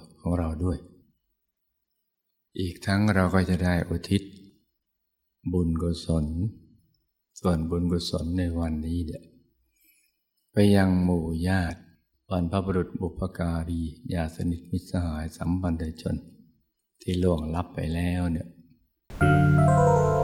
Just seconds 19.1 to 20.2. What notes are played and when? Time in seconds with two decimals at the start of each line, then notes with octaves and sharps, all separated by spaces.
19.21 F#2 D3 F#3 F5
19.58 E5
19.68 C5
19.77 B4
19.87 A#4
19.96 A4